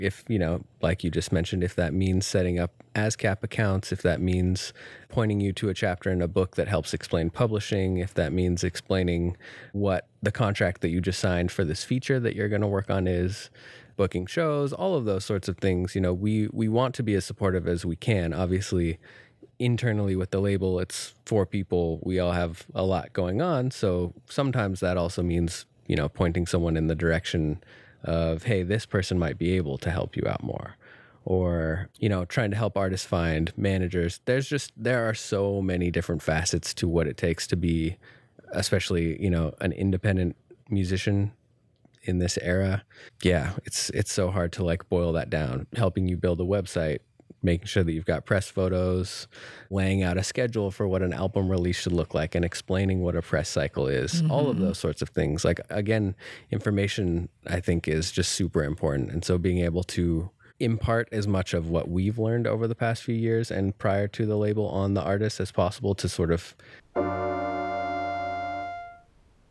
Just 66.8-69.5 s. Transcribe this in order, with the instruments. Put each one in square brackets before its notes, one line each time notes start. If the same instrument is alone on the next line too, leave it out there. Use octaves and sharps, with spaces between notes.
[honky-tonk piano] F#2 D4 [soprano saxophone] F5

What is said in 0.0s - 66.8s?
If, you know, like you just mentioned, if that means setting up ASCAP accounts, if that means pointing you to a chapter in a book that helps explain publishing, if that means explaining what the contract that you just signed for this feature that you're going to work on is, booking shows, all of those sorts of things, you know, we we want to be as supportive as we can. Obviously, internally with the label, it's four people. We all have a lot going on. So sometimes that also means, you know, pointing someone in the direction of, hey, this person might be able to help you out more. Or, you know, trying to help artists find managers. There's just, there are so many different facets to what it takes to be, especially, you know, an independent musician in this era. Yeah, it's it's so hard to like boil that down. Helping you build a website, making sure that you've got press photos, laying out a schedule for what an album release should look like, and explaining what a press cycle is. All of mm-hmm. those sorts of things. Like, again, information I think is just super important. And so being able to impart as much of what we've learned over the past few years and prior to the label on the artist as possible to sort of